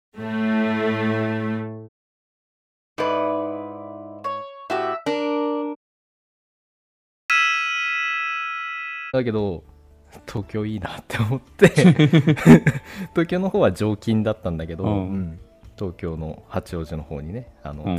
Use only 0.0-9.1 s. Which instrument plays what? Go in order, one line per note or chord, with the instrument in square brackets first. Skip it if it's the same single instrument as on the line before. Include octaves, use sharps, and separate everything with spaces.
[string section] A2 A3
[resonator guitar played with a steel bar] G#2 B4 [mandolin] D#4 E4 D5
[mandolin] C#5
[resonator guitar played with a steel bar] A2 F#4 G4 [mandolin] E5
[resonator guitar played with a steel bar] D4 [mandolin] A#4
[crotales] E6 F6 G#6 B6 D#7 E7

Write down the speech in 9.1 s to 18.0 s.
だけど東京いいなって思って。東京の方は常勤だったんだけど、うん。うん。東京の八王子の方にねあの、うん。